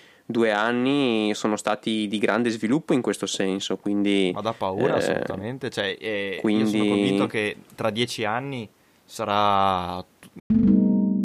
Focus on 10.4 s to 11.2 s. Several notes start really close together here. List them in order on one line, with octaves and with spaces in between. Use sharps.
A3 B3 C4 G3 D#4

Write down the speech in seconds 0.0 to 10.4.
due anni sono stati di grande sviluppo in questo senso. Quindi, Ma da paura, eh, assolutamente. Cioè, eh, quindi... Io sono convinto che tra dieci anni sarà